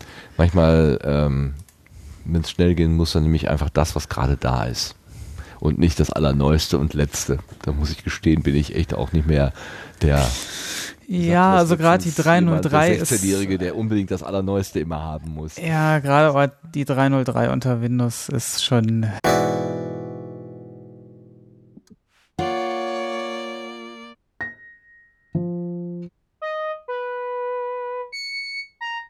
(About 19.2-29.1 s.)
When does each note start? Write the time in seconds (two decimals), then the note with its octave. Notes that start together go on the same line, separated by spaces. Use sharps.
19.24 G#2 B2 E3 F#4 D5 E5
22.39 A#3 F4 C#5 D5 F#5
24.41 A#6
25.35 F3
26.42 D#5
26.88 B4
28.12 C#7
28.81 A#5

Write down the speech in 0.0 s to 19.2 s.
Manchmal, ähm, wenn es schnell gehen muss, dann nehme ich einfach das, was gerade da ist. Und nicht das Allerneueste und Letzte. Da muss ich gestehen, bin ich echt auch nicht mehr der Ja, was also gerade die letztens 303 jemand, ist. der 16-Jährige, der unbedingt das Allerneueste immer haben muss. Ja, gerade aber die 303 unter Windows ist schon